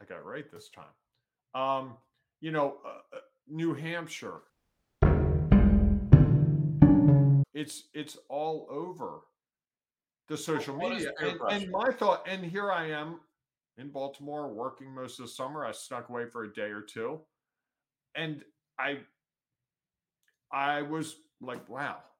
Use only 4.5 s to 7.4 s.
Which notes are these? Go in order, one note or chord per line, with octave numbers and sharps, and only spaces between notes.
F#1 D#2
E1 B1 G3 G#3
G2 B2 D3 E3
D#3 F#3 C#4 D4
C#3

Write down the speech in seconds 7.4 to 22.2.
It's it's all over the social What media. And, and my thought, and here I am in Baltimore working most of the summer. I snuck away for a day or two. And I I was like, wow,